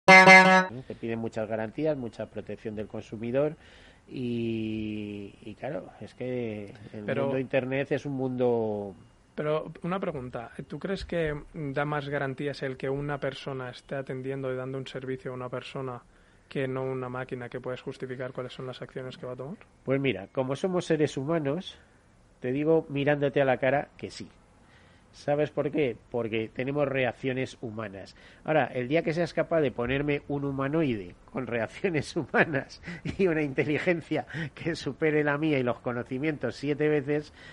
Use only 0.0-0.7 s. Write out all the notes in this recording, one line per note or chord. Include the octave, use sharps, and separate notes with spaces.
F#3
F#3
F#3